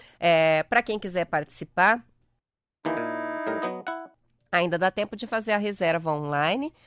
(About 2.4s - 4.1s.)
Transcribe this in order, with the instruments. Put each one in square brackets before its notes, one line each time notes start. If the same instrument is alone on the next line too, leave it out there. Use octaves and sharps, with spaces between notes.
[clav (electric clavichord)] D#2 E3 A#3 [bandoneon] D#4 E4
[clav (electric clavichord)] A#2
A2 G3 A#4
F#3 B3 D#5
E4 F#5